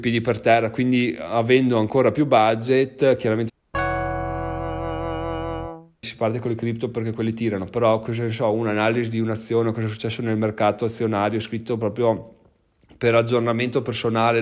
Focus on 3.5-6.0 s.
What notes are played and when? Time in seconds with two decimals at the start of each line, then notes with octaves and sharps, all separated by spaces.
3.75 F1 E3 C#5 F#5